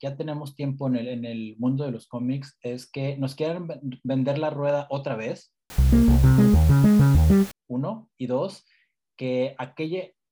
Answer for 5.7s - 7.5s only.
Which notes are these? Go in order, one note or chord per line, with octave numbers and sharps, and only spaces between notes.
C2
A#3
C2
C3
G#3
D#2
C#3
G#3
C#3
D#2
G3